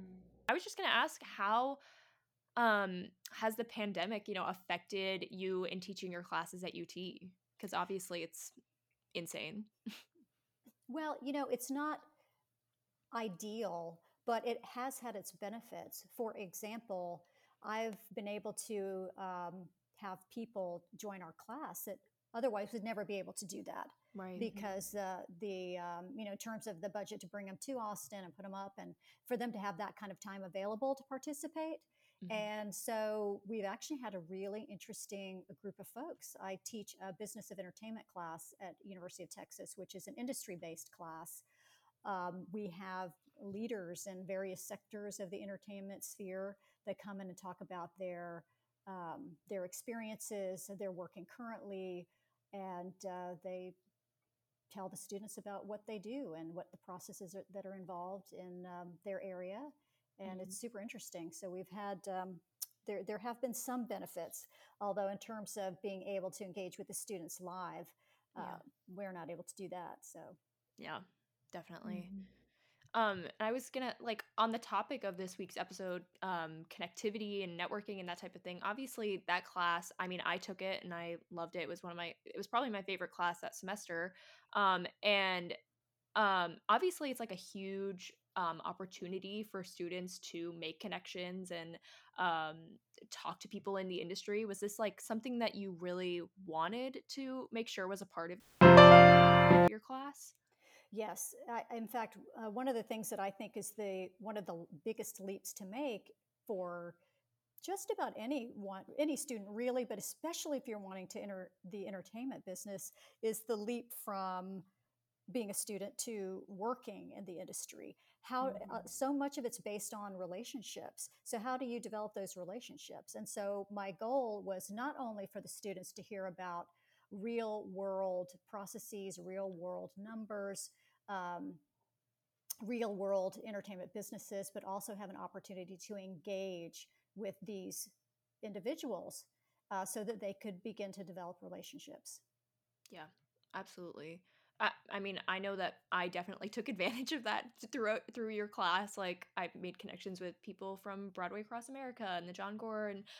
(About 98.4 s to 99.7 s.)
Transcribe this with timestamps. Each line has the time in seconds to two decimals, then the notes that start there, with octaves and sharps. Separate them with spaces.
98.61 F2 C3 F3 C5
98.77 D5
98.91 F5
99.50 F3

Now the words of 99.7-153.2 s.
your class? Yes, I, in fact, uh, one of the things that I think is the one of the biggest leaps to make for just about any one any student really but especially if you're wanting to enter the entertainment business is the leap from being a student to working in the industry. How uh, mm-hmm. uh, so much of it's based on relationships. So how do you develop those relationships? And so my goal was not only for the students to hear about real world processes real world numbers um, real world entertainment businesses but also have an opportunity to engage with these individuals uh, so that they could begin to develop relationships. Yeah, absolutely. I, mean, I know that I definitely took advantage of that throughout through your class. Like, I made connections with people from Broadway Across America and the John Gore, and